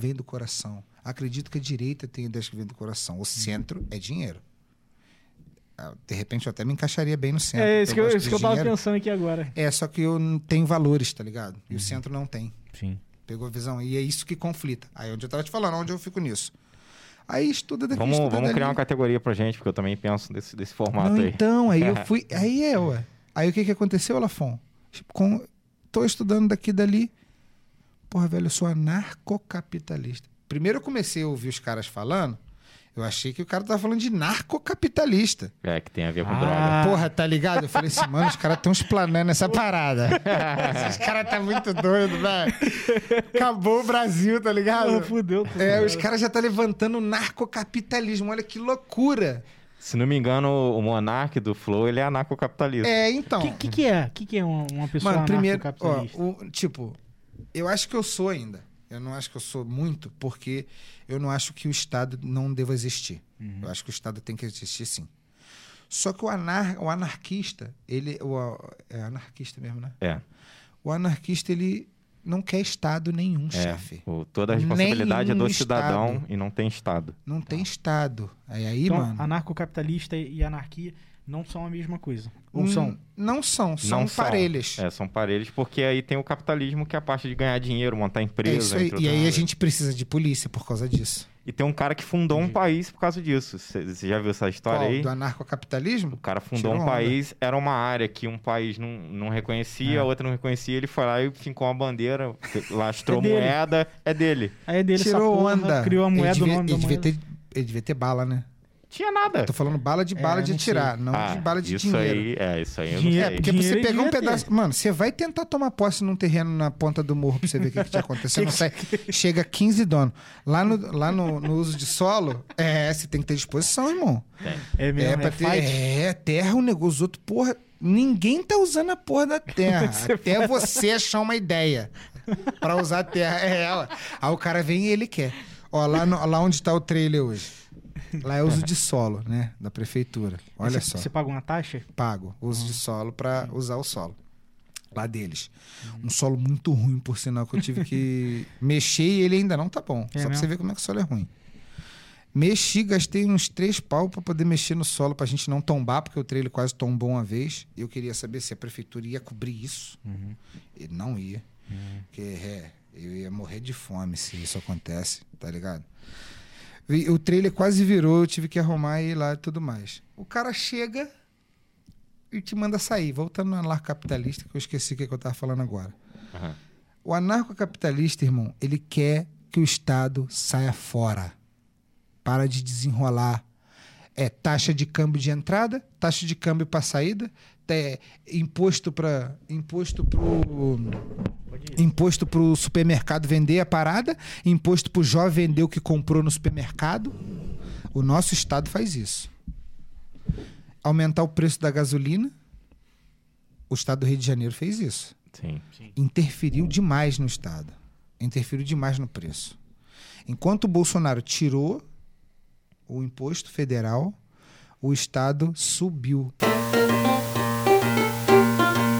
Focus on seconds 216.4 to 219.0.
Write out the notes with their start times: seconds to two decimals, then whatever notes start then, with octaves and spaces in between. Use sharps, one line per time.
216.42 A#2 A3
216.73 A#3
216.89 A#2
217.05 C4
217.35 A#2
217.66 G4
217.82 A#2
217.97 A4
218.28 A#2 G4
218.59 F4
218.75 A#2